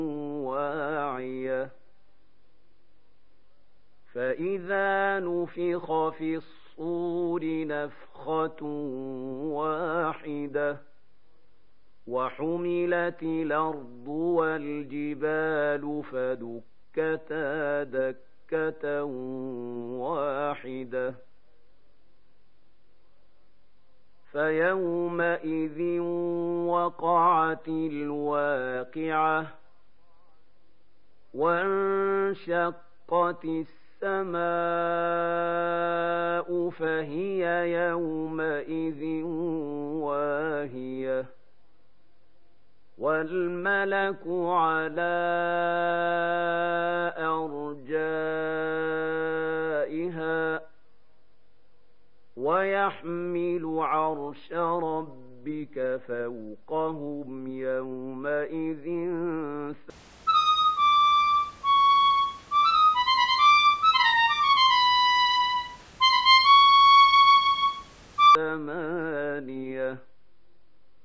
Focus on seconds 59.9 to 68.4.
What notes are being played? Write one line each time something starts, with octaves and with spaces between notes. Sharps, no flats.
E6
D#6
D6
C#6
D6
E6
D#6
B5
C6
B5
C6
D6
E6
C6
B5
A#5
A#5
D6
C#6
C6
B5
C6
B5
C6
C#6
D6